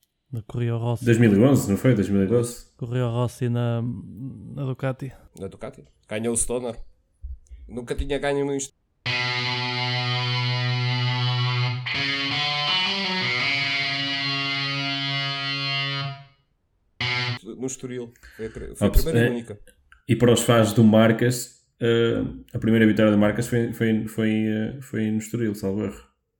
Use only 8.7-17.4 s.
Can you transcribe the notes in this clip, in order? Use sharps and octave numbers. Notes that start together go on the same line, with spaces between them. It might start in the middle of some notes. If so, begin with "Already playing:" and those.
B2
C#3
D3
F#3
G3
F#3
B2
C#3
B2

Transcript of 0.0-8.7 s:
Da Correio Rossi. 2011, não foi? 2012? Correio Rossi na, na Ducati. Na Ducati. Ganhou o Stoner. Nunca tinha ganho no,